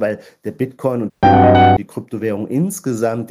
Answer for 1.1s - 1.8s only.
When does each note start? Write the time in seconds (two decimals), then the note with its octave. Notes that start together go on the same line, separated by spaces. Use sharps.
1.23 G2 F#3 C4 G5
1.33 F#5
1.44 D#5
1.55 F#5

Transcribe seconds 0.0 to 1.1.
weil der Bitcoin und